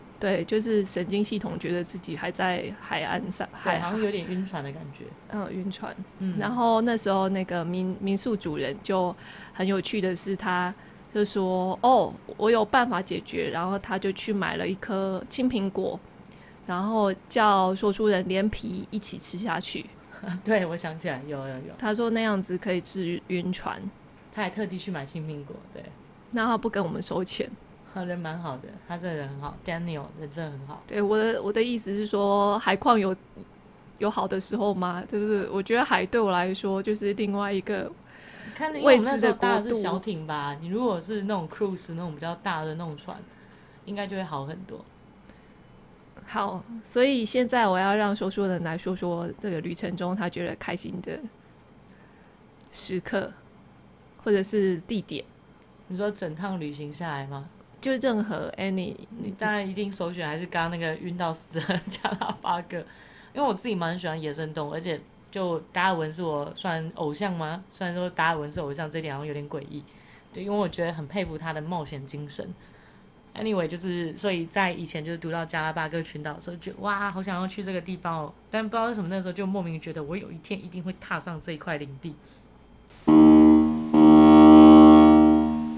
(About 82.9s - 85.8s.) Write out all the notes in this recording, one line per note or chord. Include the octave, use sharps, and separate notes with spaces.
D#2
D#2